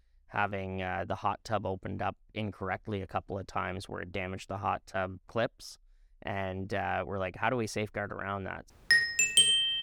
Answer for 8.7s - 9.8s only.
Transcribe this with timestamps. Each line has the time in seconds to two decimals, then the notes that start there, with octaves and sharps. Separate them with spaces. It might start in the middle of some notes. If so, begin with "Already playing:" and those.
8.91 A#6
9.19 E7
9.37 G7